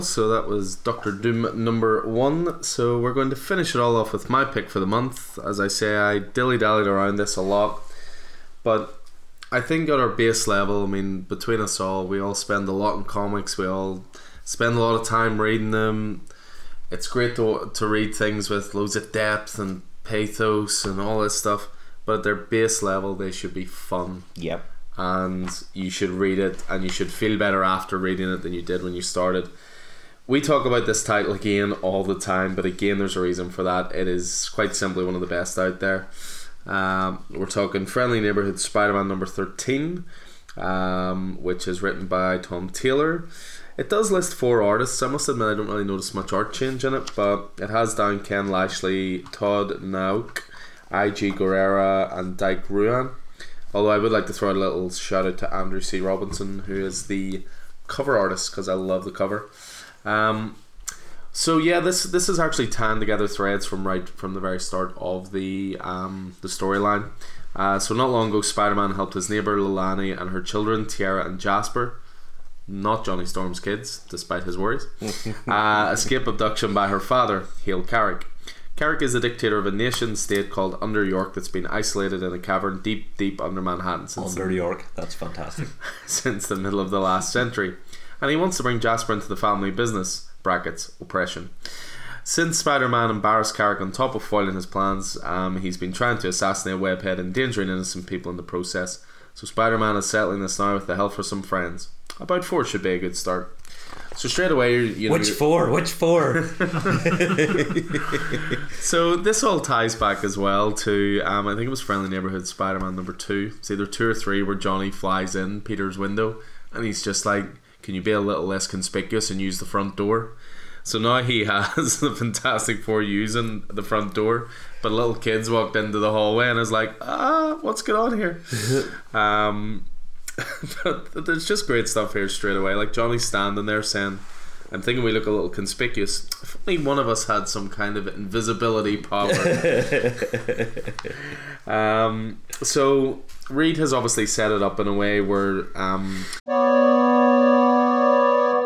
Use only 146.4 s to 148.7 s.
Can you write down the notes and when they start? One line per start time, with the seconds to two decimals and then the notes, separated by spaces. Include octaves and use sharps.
146.49 B3 C#5 D5